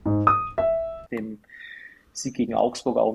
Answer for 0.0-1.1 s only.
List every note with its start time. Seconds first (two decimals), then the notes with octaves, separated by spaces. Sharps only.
0.06 G#2
0.27 D#6
0.58 E5